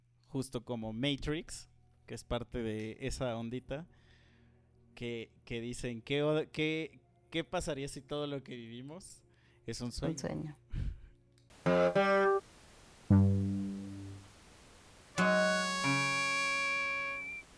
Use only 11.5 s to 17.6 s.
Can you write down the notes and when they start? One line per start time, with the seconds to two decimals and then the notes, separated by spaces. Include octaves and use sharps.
11.66 F2
11.95 G3
13.10 G2
15.18 F#3 G#3 C#5 D#5 F#6
15.84 C#3 D7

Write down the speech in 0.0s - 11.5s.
justo como Matrix, que es parte de esa ondita, que, que dicen, ¿qué, qué, ¿qué pasaría si todo lo que vivimos es un sueño? Un sueño.